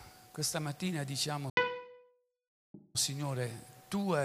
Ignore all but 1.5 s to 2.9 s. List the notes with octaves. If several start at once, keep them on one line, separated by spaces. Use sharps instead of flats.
B4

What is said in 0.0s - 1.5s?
Questa mattina diciamo,